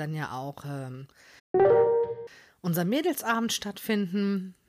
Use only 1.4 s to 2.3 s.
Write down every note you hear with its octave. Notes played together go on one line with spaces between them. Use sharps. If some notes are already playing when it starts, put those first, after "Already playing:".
F#4
G4
D5
A#4